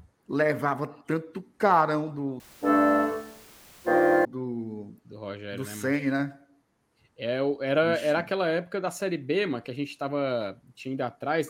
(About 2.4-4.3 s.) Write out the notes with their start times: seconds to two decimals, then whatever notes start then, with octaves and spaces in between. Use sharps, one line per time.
2.62 G2 D3 A3 D4 A4
3.84 G2 D#3 A#3 F4 C5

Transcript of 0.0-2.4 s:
levava tanto carão do,